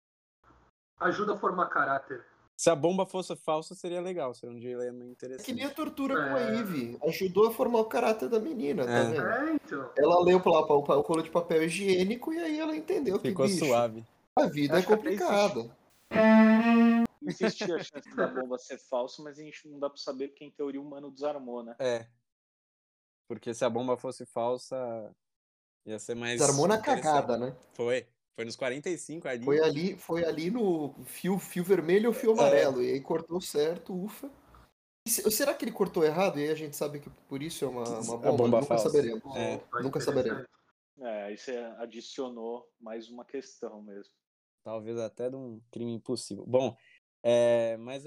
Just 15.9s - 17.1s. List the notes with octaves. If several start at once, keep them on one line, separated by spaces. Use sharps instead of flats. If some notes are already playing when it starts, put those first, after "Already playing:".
A3
A#3